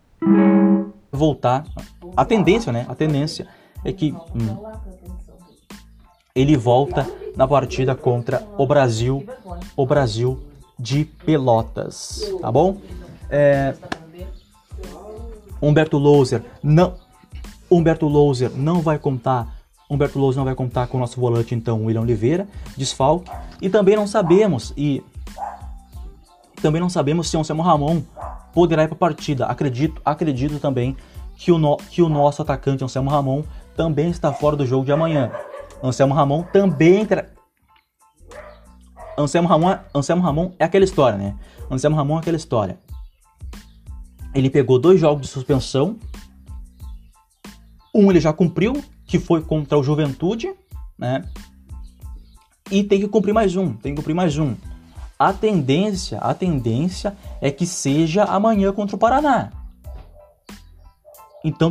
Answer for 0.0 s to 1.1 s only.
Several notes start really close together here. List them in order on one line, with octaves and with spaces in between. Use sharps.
E4 G3 G#3 G#4 C#5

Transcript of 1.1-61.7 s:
voltar. A tendência, né? A tendência é que hum, ele volta na partida contra o Brasil, o Brasil de Pelotas, tá bom? É, Humberto Louser não Humberto Louser não vai contar Humberto Louser não vai contar com o nosso volante então William Oliveira, desfalque, e também não sabemos e também não sabemos se Anselmo Ramon poderá ir para a partida. Acredito, acredito também que o, no, que o nosso atacante Anselmo Ramon também está fora do jogo de amanhã. Anselmo Ramon também terá... Anselmo Ramon, Anselmo Ramon é aquela história, né? Anselmo Ramon é aquela história. Ele pegou dois jogos de suspensão. Um ele já cumpriu, que foi contra o Juventude, né? E tem que cumprir mais um, tem que cumprir mais um. A tendência, a tendência é que seja amanhã contra o Paraná. Então